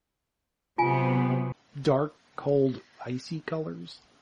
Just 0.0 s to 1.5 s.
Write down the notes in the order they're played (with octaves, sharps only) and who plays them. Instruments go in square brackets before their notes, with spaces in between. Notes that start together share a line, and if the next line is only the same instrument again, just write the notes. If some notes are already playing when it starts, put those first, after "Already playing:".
[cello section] C3 F#3 B3 [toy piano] F4 G#5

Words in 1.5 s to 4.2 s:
dark, cold, icy colors.